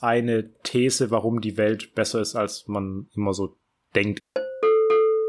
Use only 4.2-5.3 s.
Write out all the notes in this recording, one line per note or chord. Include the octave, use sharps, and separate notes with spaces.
C5
A4
A4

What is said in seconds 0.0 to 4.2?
eine These, warum die Welt besser ist, als man immer so denkt